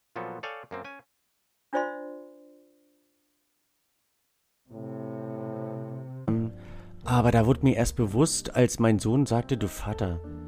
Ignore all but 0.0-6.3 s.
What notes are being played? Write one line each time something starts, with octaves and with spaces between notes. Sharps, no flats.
A#2 F3 F#3 B3 A4
A4 C#5 D5 F5 G5 G#5
F#2 A#3 C4
C#4 G#5
D4 F4 C5 D5 E5 C6
A2 C3